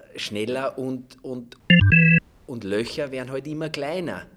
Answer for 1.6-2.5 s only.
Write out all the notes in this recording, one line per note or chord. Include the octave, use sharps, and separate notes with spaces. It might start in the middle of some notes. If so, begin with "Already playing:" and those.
F3
G2
E3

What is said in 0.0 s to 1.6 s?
schneller und, und,